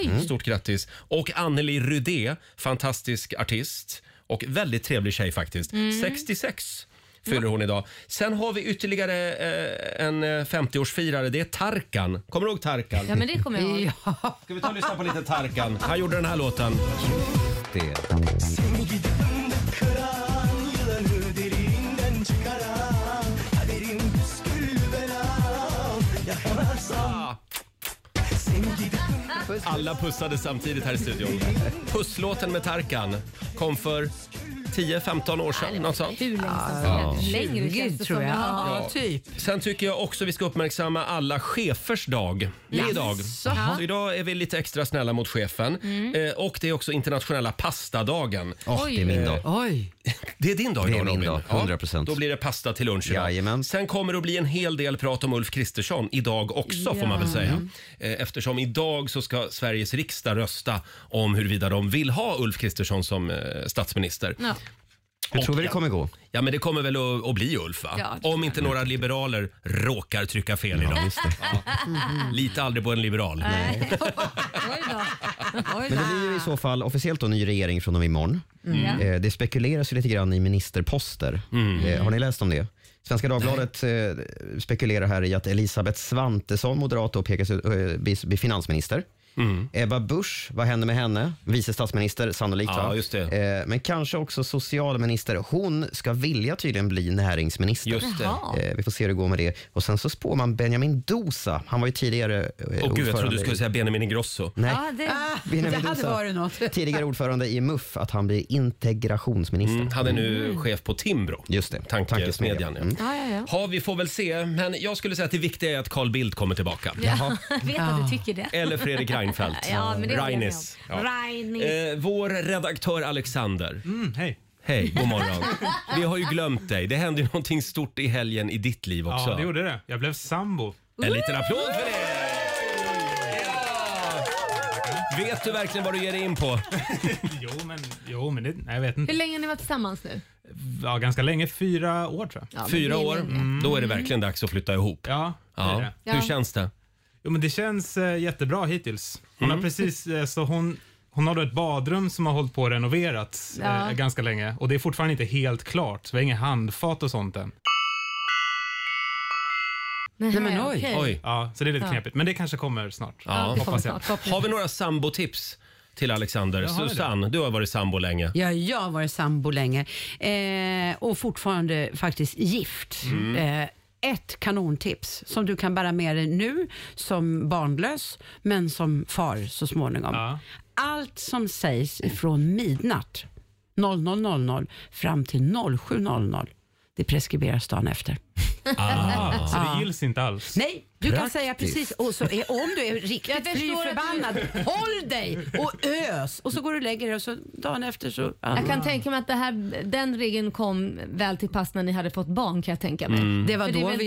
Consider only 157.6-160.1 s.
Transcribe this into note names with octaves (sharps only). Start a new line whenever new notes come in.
D6 E6 C#7 F7 F#7
E6 F#6 B6 C7 F7
C#7
D6 E6
E6 C7